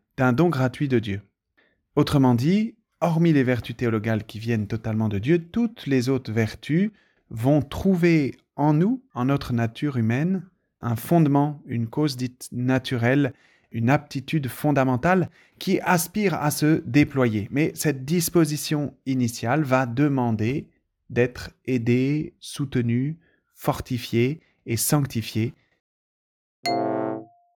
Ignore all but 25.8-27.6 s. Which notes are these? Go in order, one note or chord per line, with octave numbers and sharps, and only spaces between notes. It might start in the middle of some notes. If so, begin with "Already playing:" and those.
A2 C3 F5